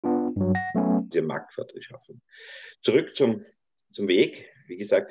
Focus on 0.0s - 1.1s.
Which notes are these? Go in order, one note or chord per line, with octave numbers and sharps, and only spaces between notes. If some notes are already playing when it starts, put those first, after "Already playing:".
B3 D4 F4
G2 F#3
F#5 A#6
F#3 A3 B3 C#4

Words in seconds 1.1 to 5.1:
sie im Marktvorteil schaffen. Zurück zum, zum Weg. Wie gesagt,